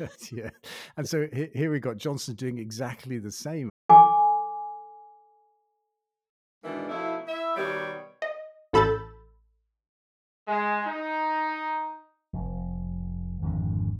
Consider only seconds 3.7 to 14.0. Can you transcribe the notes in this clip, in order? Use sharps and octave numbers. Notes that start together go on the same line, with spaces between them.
A4 G#5 D6
G#2 B2 D#3 E3 G#3 D4
B2 F3 A3 D#4 E4
E4 E5
B2 D#3 G3 B3 G4 C#5
D#5
A1 A4 B5 E6 G6 A6
G#3
D#4
F1
G#1 F2 G#2 D3